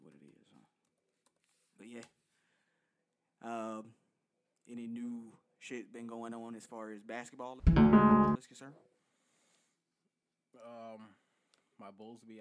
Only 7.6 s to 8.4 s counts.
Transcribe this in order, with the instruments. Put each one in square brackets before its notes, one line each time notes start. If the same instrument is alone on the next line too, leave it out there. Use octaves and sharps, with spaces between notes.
[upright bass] E3
[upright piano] D2 [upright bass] D3
[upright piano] G#3
D2